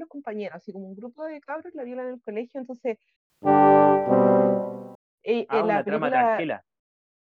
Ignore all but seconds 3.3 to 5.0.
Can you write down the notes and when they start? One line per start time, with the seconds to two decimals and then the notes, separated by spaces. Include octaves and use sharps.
3.44 G2 D3 G3 D4 G4
4.08 B2 G3 C4